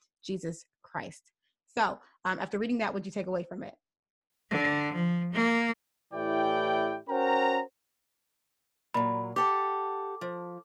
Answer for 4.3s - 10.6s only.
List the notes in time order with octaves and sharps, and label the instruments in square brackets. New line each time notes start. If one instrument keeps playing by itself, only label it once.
[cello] D3
F3
A#3
[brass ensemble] A2 E3 E4 G4 D5 G5
C#4 F#4 A#4 C5 G5 A#5
[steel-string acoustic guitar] A#2 F#3 [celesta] B5
[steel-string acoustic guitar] G4 A4 F#5 [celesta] D6
[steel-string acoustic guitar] F3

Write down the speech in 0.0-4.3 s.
Jesus Christ. So, um, after reading that, what would you take away from it?